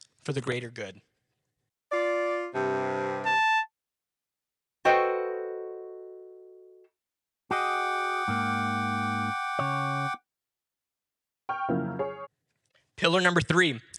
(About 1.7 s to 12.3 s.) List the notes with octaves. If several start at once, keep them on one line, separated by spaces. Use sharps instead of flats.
F4 D5
G2 C3
A5
F#4 A4 B4 C5 D#5 G5
F#4 G#4 D#5 F#5 G5 D6
G#2 A#3
C#3 C#5
G5 C#6 F6 G6
F2 C#3 F#3 A#3 E4
G#4 C#5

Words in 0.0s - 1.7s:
for the greater good.